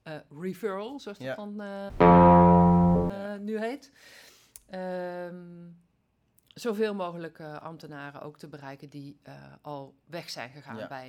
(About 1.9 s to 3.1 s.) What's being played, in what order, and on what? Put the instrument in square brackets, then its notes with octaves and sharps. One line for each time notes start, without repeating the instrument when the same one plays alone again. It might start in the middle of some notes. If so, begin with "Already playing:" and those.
[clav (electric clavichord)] F2